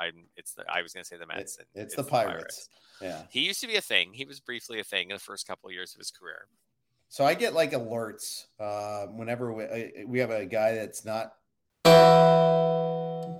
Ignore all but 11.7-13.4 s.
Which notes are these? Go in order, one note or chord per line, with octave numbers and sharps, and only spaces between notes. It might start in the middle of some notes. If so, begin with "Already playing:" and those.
E3 E4 F#4 G5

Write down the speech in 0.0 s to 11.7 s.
I. It's the. I was gonna say the Mets. It, it's, it's, the, Pirates. the Pirates. Yeah. He used to be a thing. He was briefly a thing in the first couple of years of his career. So I get like alerts uh, whenever we, we have a guy that's not